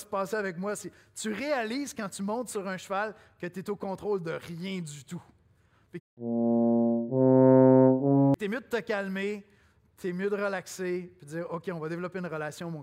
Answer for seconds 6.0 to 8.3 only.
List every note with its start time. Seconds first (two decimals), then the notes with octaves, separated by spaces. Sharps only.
6.20 A#2
7.11 C3
8.01 C#3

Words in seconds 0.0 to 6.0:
se passer avec moi. Tu réalises quand tu montes sur un cheval que tu es au contrôle de rien du tout. Puis